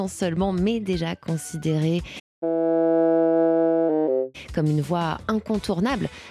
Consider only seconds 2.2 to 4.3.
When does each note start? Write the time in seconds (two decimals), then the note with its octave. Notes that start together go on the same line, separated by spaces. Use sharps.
2.43 E3
3.89 D#3
4.07 C3